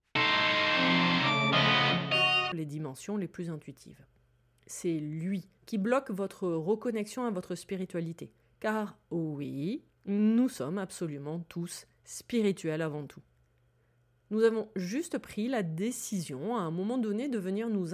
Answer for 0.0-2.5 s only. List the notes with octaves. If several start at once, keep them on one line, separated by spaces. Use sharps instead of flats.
D#4 A4 C6
F3 C4 D4
C#3 A3 D6
F3 B3 D#5
F#4 D#5 F7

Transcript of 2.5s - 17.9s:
les dimensions les plus intuitives. C'est lui qui bloque votre reconnexion à votre spiritualité. Car oui, nous sommes absolument tous spirituels avant tout. Nous avons juste pris la décision à un moment donné de venir nous